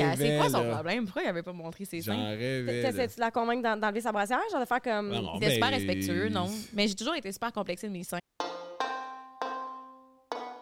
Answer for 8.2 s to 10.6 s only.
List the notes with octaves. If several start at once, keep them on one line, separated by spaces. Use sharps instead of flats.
F3
C4
C4
B3